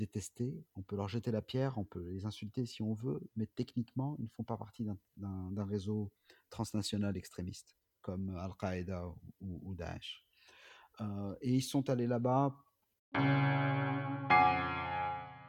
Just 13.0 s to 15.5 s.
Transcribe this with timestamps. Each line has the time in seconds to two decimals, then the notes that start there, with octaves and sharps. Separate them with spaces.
13.15 C2 A#2 C#3 C#4
14.30 F2 F#5 G#5 D6 C7